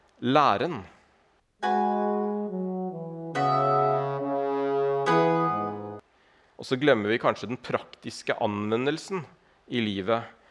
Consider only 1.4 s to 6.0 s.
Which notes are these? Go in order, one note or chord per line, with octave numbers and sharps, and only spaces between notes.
G#3 F#4 B4 G#5
F#3
E3
C#3 B3 F#4 E5
C#3
E3 B3 G#4 B4
G#2